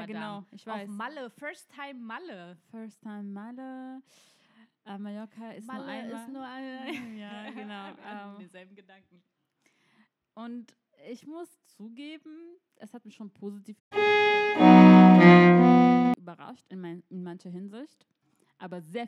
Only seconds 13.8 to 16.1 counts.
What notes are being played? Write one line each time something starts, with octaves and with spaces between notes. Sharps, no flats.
G#4
F#3 B3 D#4
F3
B3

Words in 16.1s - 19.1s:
überrascht in, mein, in mancher Hinsicht. Aber sehr